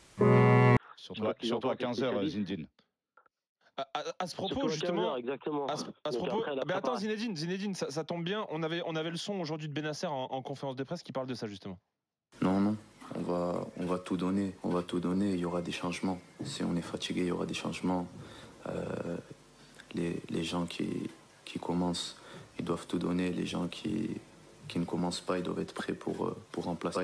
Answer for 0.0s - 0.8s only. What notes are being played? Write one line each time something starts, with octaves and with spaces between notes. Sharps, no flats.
B2 F#3 G#3